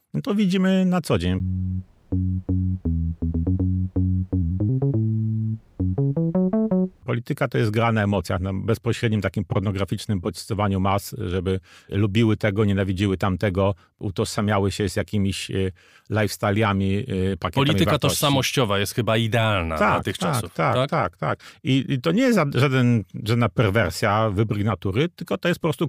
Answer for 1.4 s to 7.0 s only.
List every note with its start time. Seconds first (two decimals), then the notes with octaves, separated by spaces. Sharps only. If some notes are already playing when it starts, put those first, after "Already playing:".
Already playing: F#2
2.12 F#2
2.49 F#2
2.85 E2
3.22 E2
3.34 E2
3.47 F#2
3.60 F#2
3.96 F#2
4.33 F#2
4.42 E2
4.51 F#2
4.60 G#2
4.69 C3
4.82 C#3
4.94 A2
5.80 F#2
5.98 C#3
6.17 E3
6.35 F#3
6.53 A3
6.71 F#3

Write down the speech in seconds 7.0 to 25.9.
Polityka to jest gra na emocjach, na bezpośrednim takim pornograficznym bodźcowaniu mas, żeby lubiły tego, nienawidziły tamtego, utożsamiały się z jakimiś e, lifestyle'ami, e, pakietami Polityka wartości. tożsamościowa jest chyba idealna tak, dla tych tak, czasów. Tak, tak, tak. tak. I, I, to nie jest żaden, żadna perwersja, wybryk natury, tylko to jest po prostu